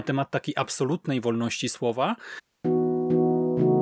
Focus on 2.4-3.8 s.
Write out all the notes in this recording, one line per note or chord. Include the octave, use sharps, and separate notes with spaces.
E3 B3 D#4 F#4
E3 B3 D#4 F#4
C#3 E3 A3 D#4 F#4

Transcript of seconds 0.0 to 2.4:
temat takiej absolutnej wolności słowa,